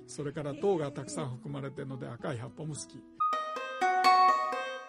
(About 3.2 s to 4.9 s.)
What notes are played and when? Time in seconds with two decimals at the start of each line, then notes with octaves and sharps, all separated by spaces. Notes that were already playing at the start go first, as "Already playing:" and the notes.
Already playing: D#6
3.33 D#5
3.56 C5
3.81 F#4
4.04 F#4 C#6
4.28 D#5
4.52 C5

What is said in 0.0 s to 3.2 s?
それから糖がたくさん含まれてるので赤い葉っぱも好き。